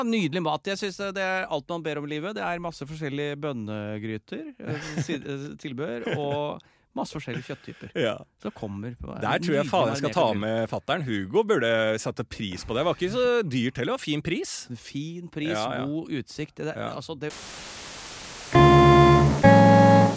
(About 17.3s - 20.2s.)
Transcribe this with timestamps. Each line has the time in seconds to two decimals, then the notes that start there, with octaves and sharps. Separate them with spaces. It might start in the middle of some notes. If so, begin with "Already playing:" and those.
18.55 D2 C#3 F4
19.44 A2 F3 G3 C#4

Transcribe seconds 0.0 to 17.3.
nydelig mat. Jeg synes det er alt man ber om i livet. Det er masse forskjellige bønnegryter, eh, eh, tilbehør, og masse forskjellige kjøtttyper. Ja. Så kommer på Der tror jeg faen jeg skal ta med fattern. Hugo burde sette pris på det. Det var ikke så dyrt heller, fin pris. Fin pris, Ja, ja. god utsikt. Det, Ja. altså, det